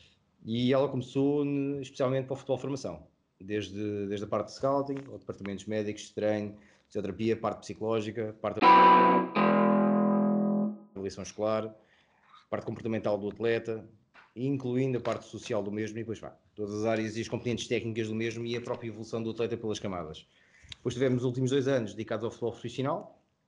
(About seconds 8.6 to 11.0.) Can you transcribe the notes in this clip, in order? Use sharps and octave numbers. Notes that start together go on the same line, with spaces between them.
C3 F#3 B3 E4 G5 B5
E3 G#3